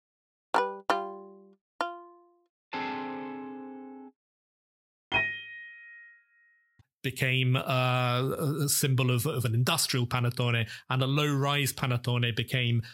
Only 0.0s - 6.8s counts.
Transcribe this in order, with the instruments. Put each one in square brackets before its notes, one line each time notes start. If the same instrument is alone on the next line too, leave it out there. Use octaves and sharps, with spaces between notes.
[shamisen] G3 A#4 B4
G3 F4
F4
[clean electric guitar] C4 D4 G#4 A4 C5 A5
[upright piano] A#6 D#7 G7